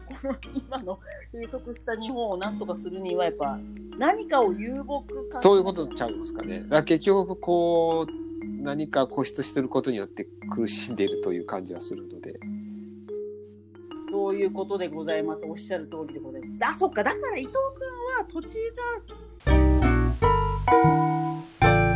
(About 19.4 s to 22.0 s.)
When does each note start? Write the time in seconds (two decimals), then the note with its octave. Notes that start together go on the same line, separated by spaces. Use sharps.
19.47 C2 G2 D#4 G4 D5
19.82 A#1 B3 D4 E4 F#4
20.22 G1 A4 A#4 B5
20.68 E4 A#4 F#5 B5
20.84 D#3 D4
21.62 A1 C#3 F4 A4 D5 G5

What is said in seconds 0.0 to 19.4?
この今の閉塞した日本をなんとかするにはやっぱ何かを遊牧化そういうことちゃいますかね。だか結局こう何か固執してることによって苦しんでいるという感じはするので。そういうことでございます。おっしゃる通りでございます。あ、そっか。だから伊藤君は土地が